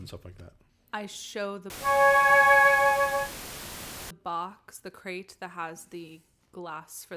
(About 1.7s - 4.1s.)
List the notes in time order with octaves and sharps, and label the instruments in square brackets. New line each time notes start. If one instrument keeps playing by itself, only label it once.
[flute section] C#5 G#5